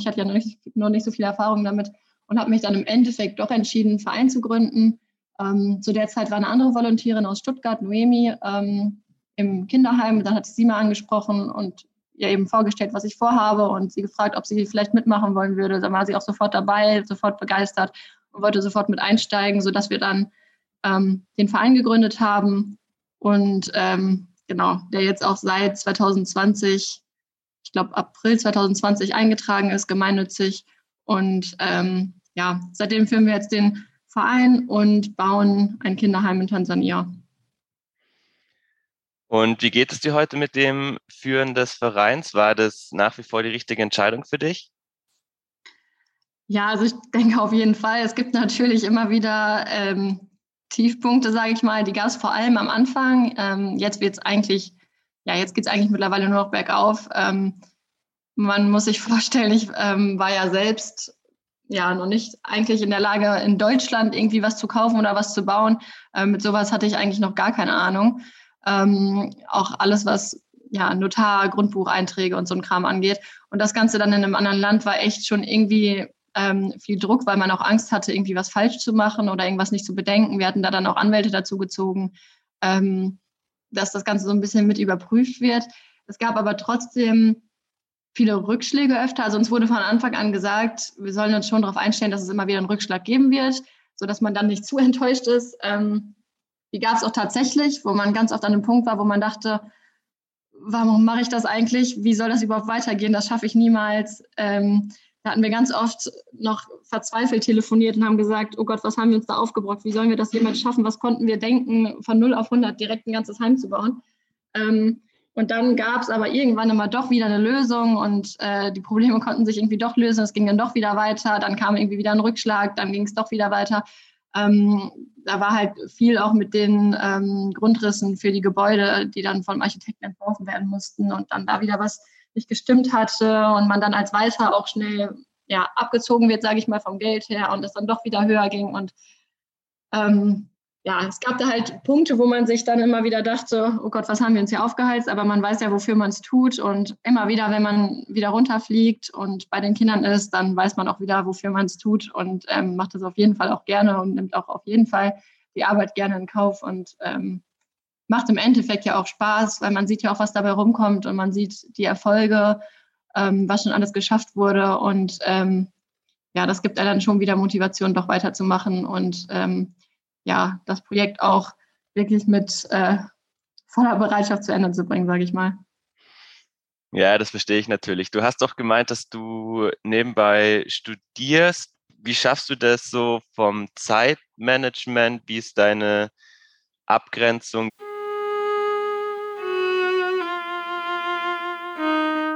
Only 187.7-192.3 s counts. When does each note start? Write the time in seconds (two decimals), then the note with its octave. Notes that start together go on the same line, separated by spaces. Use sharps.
187.85 G#4
189.42 F#4
190.21 F4
191.78 D#4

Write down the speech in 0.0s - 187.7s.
Ich hatte ja noch nicht, noch nicht so viel Erfahrung damit und habe mich dann im Endeffekt doch entschieden, einen Verein zu gründen. Ähm, zu der Zeit war eine andere Volontärin aus Stuttgart, Noemi, ähm, im Kinderheim. Dann hat sie mal angesprochen und ihr eben vorgestellt, was ich vorhabe und sie gefragt, ob sie vielleicht mitmachen wollen würde. Dann war sie auch sofort dabei, sofort begeistert und wollte sofort mit einsteigen, sodass wir dann ähm, den Verein gegründet haben und ähm, genau, der jetzt auch seit 2020, ich glaube April 2020 eingetragen ist, gemeinnützig und ähm, ja, seitdem führen wir jetzt den Verein und bauen ein Kinderheim in Tansania. Und wie geht es dir heute mit dem Führen des Vereins? War das nach wie vor die richtige Entscheidung für dich? Ja, also ich denke auf jeden Fall. Es gibt natürlich immer wieder ähm, Tiefpunkte, sage ich mal. Die gab es vor allem am Anfang. Ähm, jetzt wird es eigentlich, ja, jetzt geht es eigentlich mittlerweile nur noch bergauf. Ähm, man muss sich vorstellen, ich ähm, war ja selbst ja noch nicht eigentlich in der Lage, in Deutschland irgendwie was zu kaufen oder was zu bauen. Ähm, mit sowas hatte ich eigentlich noch gar keine Ahnung. Ähm, auch alles, was ja, Notar, Grundbucheinträge und so ein Kram angeht. Und das Ganze dann in einem anderen Land war echt schon irgendwie ähm, viel Druck, weil man auch Angst hatte, irgendwie was falsch zu machen oder irgendwas nicht zu bedenken. Wir hatten da dann auch Anwälte dazu gezogen, ähm, dass das Ganze so ein bisschen mit überprüft wird. Es gab aber trotzdem viele Rückschläge öfter. Also uns wurde von Anfang an gesagt, wir sollen uns schon darauf einstellen, dass es immer wieder einen Rückschlag geben wird, sodass man dann nicht zu enttäuscht ist. Ähm, die gab es auch tatsächlich, wo man ganz oft an einem Punkt war, wo man dachte, warum mache ich das eigentlich? Wie soll das überhaupt weitergehen? Das schaffe ich niemals. Ähm, da hatten wir ganz oft noch verzweifelt telefoniert und haben gesagt, oh Gott, was haben wir uns da aufgebrockt? Wie sollen wir das jemals schaffen? Was konnten wir denken, von 0 auf 100 direkt ein ganzes Heim zu bauen? Ähm, und dann gab es aber irgendwann immer doch wieder eine Lösung und äh, die Probleme konnten sich irgendwie doch lösen. Es ging dann doch wieder weiter. Dann kam irgendwie wieder ein Rückschlag. Dann ging es doch wieder weiter. Ähm, da war halt viel auch mit den ähm, Grundrissen für die Gebäude, die dann vom Architekten entworfen werden mussten und dann da wieder was nicht gestimmt hatte und man dann als Weißer auch schnell ja, abgezogen wird, sage ich mal, vom Geld her und es dann doch wieder höher ging. Und ähm, ja, es gab da halt Punkte, wo man sich dann immer wieder dachte, oh Gott, was haben wir uns hier aufgeheizt? Aber man weiß ja, wofür man es tut. Und immer wieder, wenn man wieder runterfliegt und bei den Kindern ist, dann weiß man auch wieder, wofür man es tut und ähm, macht es auf jeden Fall auch gerne und nimmt auch auf jeden Fall die Arbeit gerne in Kauf und ähm, macht im Endeffekt ja auch Spaß, weil man sieht ja auch, was dabei rumkommt und man sieht die Erfolge, ähm, was schon alles geschafft wurde. Und ähm, ja, das gibt ja dann schon wieder Motivation, doch weiterzumachen und ähm, ja, das Projekt auch wirklich mit äh, voller Bereitschaft zu Ende zu bringen, sage ich mal. Ja, das verstehe ich natürlich. Du hast doch gemeint, dass du nebenbei studierst. Wie schaffst du das so vom Zeitmanagement? Wie ist deine Abgrenzung?